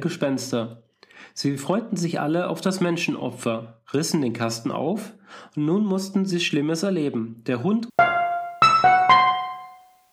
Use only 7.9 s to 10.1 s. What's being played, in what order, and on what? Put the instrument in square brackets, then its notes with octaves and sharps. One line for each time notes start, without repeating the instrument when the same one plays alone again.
[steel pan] F5
E6
F#5
C6